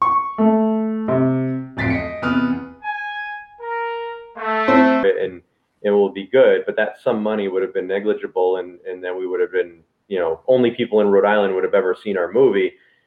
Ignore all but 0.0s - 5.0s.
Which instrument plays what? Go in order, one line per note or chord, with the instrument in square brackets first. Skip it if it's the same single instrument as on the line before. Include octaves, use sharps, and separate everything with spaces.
[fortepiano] C#6
A3
C3
[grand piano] D1 F2 A6 B6 C7 D7
D#5 B6 C#7
E2 C3 B4 D#6 F6
[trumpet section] G#5
A#4
A3
[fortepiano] C4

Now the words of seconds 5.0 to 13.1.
it and it will be good. But that some money would have been negligible, and and then we would have been, you know, only people in Rhode Island would have ever seen our movie.